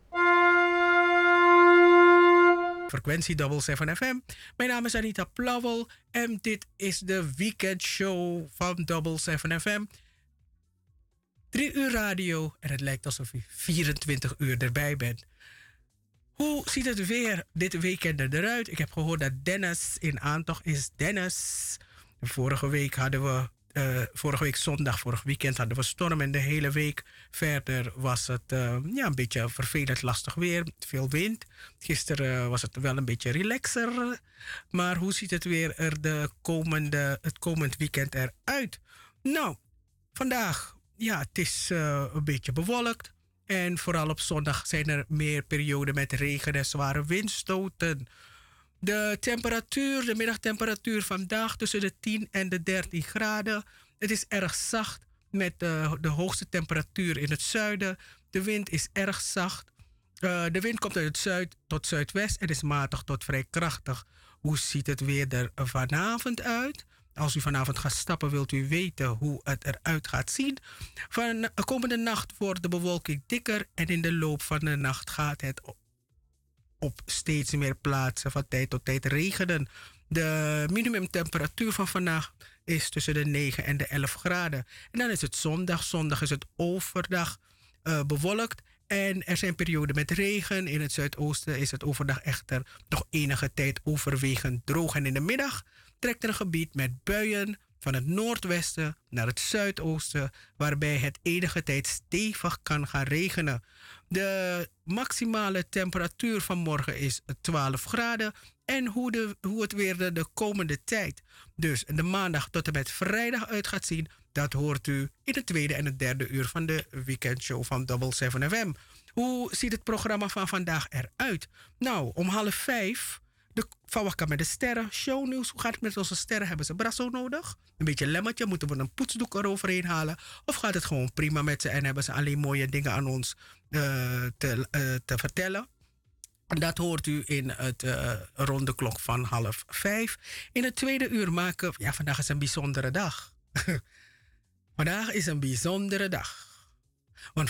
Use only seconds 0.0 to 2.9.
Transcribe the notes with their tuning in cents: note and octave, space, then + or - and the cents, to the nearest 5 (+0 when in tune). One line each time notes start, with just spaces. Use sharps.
F4 +0 F5 +15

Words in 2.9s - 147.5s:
frequentie Double 7 FM. Mijn naam is Anita Plauwel en dit is de weekendshow van Double 7 FM. Drie uur radio en het lijkt alsof u 24 uur erbij bent. Hoe ziet het weer dit weekend eruit? Ik heb gehoord dat Dennis in aantocht is. Dennis. Vorige week hadden we. Uh, vorige week zondag, vorig weekend hadden we storm en de hele week verder was het uh, ja, een beetje vervelend lastig weer, veel wind. Gisteren was het wel een beetje relaxer, maar hoe ziet het weer er de komende, het komend weekend eruit? Nou, vandaag, ja, het is een beetje bewolkt. En vooral op zondag zijn er meer perioden met regen en zware windstoten. De temperatuur, de middagtemperatuur vandaag tussen de 10 en de 13 graden. Het is erg zacht met de, de hoogste temperatuur in het zuiden. De wind is erg zacht. Uh, de wind komt uit het zuid tot zuidwest en is matig tot vrij krachtig. Hoe ziet het weer er vanavond uit? Als u vanavond gaat stappen, wilt u weten hoe het eruit gaat zien. Van de komende nacht wordt de bewolking dikker en in de loop van de nacht gaat het op steeds meer plaatsen van tijd tot tijd regenen. De minimumtemperatuur van vannacht is tussen de 9 en de 11 graden. En dan is het zondag. Zondag is het overdag uh, bewolkt. En er zijn perioden met regen. In het zuidoosten is het overdag echter nog enige tijd overwegend droog. En in de middag trekt er een gebied met buien van het noordwesten naar het zuidoosten, waarbij het enige tijd stevig kan gaan regenen. De maximale temperatuur van morgen is 12 graden. En hoe, de, hoe het weer de, de komende tijd, dus de maandag tot en met vrijdag uit gaat zien, dat hoort u in het tweede en het derde uur van de weekendshow van Double 7 FM. Hoe ziet het programma van vandaag eruit? Nou, om half vijf de Van Wakka met de sterren, shownieuws. Hoe gaat het met onze sterren? Hebben ze brasso nodig? Een beetje lemmetje? Moeten we een poetsdoek eroverheen halen? Of gaat het gewoon prima met ze en hebben ze alleen mooie dingen aan ons eh, te, eh, te vertellen? Dat hoort u in het uh, ronde klok van half vijf. In het tweede uur maken... Ja, vandaag is een bijzondere dag. vandaag is een bijzondere dag. Want